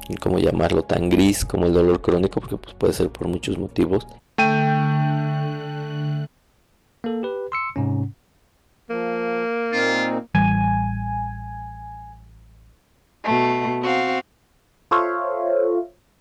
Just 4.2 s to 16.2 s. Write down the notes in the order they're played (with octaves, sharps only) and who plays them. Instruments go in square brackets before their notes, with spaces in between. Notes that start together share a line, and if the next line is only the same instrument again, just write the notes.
[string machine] D3 F#6 [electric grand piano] A3 G5 D#7
[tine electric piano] A#3 A4
G4 B4
C6 E6 C#7
G#2 C3 C#4
[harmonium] F3 [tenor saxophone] A#3
[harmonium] A#2 C4 D#4 [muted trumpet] F4
[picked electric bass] A1 E3 G3 [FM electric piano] G#5
[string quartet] B2 A3
C4 F#4 F5
[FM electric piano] F4 A4 C5 C#5 E5 F5